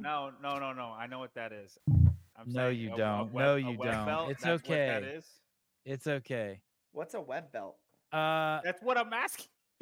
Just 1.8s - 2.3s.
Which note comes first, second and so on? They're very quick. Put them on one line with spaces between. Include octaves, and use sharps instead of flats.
D3 A#2 F2